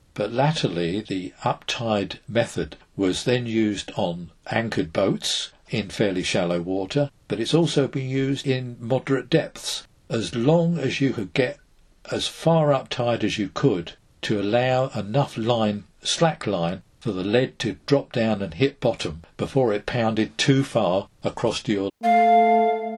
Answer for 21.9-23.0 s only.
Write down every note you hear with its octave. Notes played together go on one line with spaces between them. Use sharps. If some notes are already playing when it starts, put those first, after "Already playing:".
A3 F5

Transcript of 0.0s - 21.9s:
But latterly, the uptide method was then used on anchored boats in fairly shallow water, but it's also been used in moderate depths. As long as you could get as far up tide as you could to allow enough line, slack line, for the lead to drop down and hit bottom before it pounded too far across to your